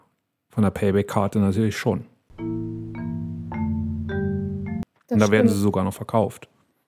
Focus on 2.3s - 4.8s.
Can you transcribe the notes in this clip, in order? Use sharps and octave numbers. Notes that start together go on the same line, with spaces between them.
A2 E3 A#3 E4
G2 E3 A#3
F2 D3 A3
G2 D3 G3 G4
F3 A3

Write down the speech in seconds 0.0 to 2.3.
von der Payback-Karte natürlich schon.